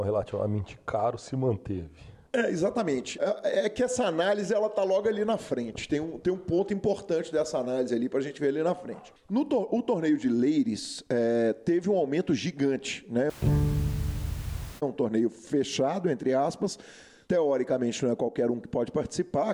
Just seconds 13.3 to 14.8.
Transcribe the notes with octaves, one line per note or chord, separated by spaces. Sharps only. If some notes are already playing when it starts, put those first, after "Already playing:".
D#1 G#1 D2 D3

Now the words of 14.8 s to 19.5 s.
Um torneio fechado, entre aspas. Teoricamente, não é qualquer um que pode participar.